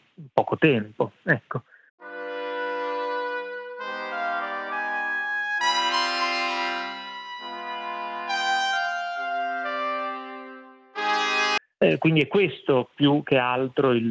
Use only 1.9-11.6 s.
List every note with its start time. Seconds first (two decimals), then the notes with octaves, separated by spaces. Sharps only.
2.01 G3 D4 F4 B4
3.80 G#3 B3 D#4 G4 C5
4.11 F5
4.40 D5
4.70 G#5
5.59 G3 C4 F4 B5
5.89 C6
6.19 C6
6.49 B5
7.38 G#3 B3 F4
8.29 G5
8.73 F5
9.17 C4 G4 F5
9.62 D5
10.96 G#3 C4 D#4 G4 G#4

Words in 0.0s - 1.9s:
poco tempo. Ecco.